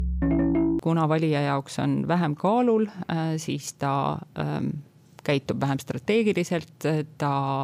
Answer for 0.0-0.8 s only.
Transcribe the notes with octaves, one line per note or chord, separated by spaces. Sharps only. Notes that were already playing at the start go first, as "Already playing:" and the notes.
Already playing: C2 F3
E3 C#4
E4
C#4
E4